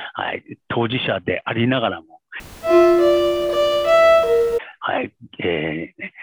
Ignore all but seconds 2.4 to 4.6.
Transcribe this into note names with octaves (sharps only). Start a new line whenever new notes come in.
F4 E5
D5
D5
E5
A#4